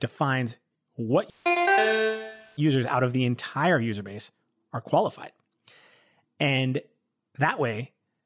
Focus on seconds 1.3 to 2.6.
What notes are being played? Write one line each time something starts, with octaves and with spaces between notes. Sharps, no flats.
F4
F4
G4
A3